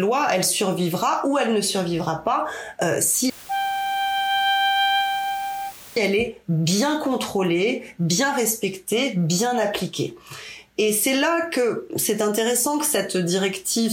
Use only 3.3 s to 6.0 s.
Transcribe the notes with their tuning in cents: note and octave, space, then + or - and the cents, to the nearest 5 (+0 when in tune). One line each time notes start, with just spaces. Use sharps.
G5 +5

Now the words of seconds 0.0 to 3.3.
loi, elle survivra ou elle ne survivra pas euh, si